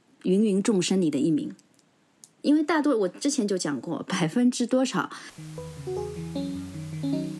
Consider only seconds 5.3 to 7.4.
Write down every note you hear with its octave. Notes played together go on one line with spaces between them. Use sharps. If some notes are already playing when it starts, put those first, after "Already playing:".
D#3
E2 B4
C#3
F#4
E2 G#4
E3
F#3 C#4
F#2
D#3
D#3
C#4
F#3 D#4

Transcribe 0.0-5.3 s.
芸芸众生里的一名。因为大多我之前就讲过， 百分之多少，